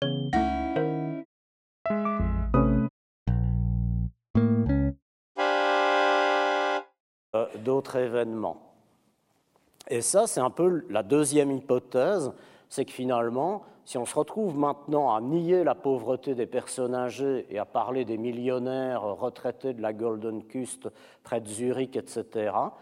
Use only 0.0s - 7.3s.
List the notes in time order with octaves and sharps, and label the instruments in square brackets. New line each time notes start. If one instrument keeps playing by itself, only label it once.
[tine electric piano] C#3 E3 B3 [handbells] C#5 [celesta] G7
[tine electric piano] C#2 [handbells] A3 A#6 [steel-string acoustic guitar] C#4 D#4 E4 [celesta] F#5
[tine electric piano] D#3 [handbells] A#4 C5 E5
[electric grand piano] G#3 E5
[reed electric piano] D6
[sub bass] A1 [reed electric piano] F2
[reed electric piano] C3 C#4 [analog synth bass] A3 [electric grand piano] B4 D#6
[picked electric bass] A#1
A2 A#3
C#2 C#4
[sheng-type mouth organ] D4 G4 C5 F5 G#5 B5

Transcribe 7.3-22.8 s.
d'autres événements. Et ça, c'est un peu la deuxième hypothèse, c'est que finalement, si on se retrouve maintenant à nier la pauvreté des personnes âgées et à parler des millionnaires retraités de la Golden Coast près de Zurich, etc.,